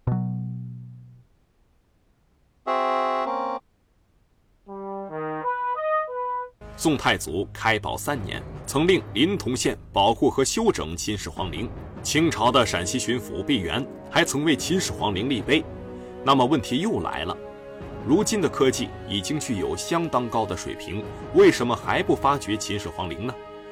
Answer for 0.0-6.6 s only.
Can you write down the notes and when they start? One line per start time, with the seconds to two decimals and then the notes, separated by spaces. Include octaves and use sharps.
0.07 B2 F#3
2.67 C4 F#4 G#4 E5
3.25 A#3 C4 C#4
4.69 G3
5.10 D#3
5.44 B4
5.75 D#5
6.09 B4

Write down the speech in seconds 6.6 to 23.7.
宋太祖开宝三年，曾令临潼县保护和修整秦始皇陵。清朝的陕西巡抚毕沅还曾为秦始皇陵立碑。那么问题又来了，如今的科技已经具有相当高的水平，为什么还不发掘秦始皇陵呢？